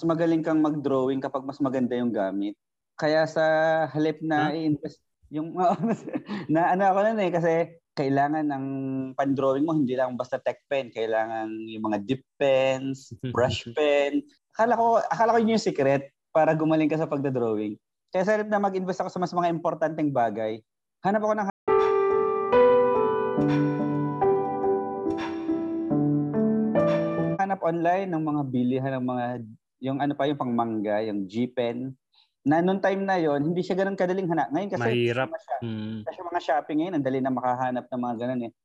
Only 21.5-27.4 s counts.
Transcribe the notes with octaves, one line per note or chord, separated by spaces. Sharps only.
G4 A4
A4
B3 B4
A4
D3
D3
G4
G4
E4
E4
D3
A3
E3 D5
E3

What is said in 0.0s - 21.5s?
magaling kang mag-drawing kapag mas maganda yung gamit. Kaya sa halip na huh? i-invest yung na ano ako nun eh kasi kailangan ng pan-drawing mo hindi lang basta tech pen, kailangan yung mga dip pens, brush pen. Akala ko akala ko yun yung secret para gumaling ka sa pagda-drawing. Kaya sa na mag-invest ako sa mas mga importanteng bagay, hanap ako ng